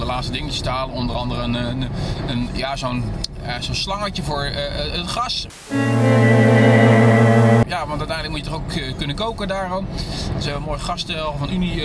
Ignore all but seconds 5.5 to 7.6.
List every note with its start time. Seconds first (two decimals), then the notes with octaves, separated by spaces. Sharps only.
5.70 A#2 A3 C#4
6.00 C4
6.30 C4